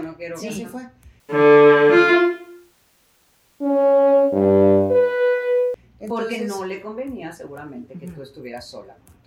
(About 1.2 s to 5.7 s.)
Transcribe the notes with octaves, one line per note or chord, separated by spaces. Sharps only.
D3
F4
C#4
G2
B4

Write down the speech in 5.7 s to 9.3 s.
Porque no le convenía seguramente que tú estuvieras sola.